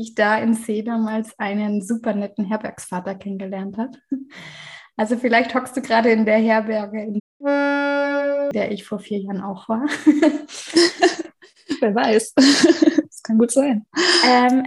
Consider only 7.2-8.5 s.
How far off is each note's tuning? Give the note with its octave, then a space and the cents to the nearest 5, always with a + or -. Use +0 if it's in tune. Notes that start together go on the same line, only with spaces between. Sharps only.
C#4 +40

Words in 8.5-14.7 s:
der ich vor vier Jahren auch war. Wer weiß. Das kann gut sein. Ähm,